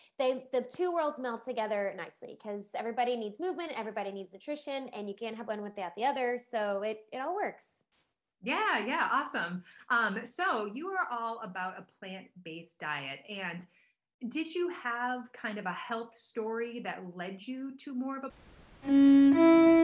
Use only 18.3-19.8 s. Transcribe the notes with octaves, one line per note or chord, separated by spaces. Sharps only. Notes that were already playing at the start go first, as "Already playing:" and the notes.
C#4
E4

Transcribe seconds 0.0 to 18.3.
they the two worlds meld together nicely because everybody needs movement, everybody needs nutrition, and you can't have one without the other. So it it all works. Yeah, yeah, awesome. Um, so you are all about a plant-based diet and did you have kind of a health story that led you to more of a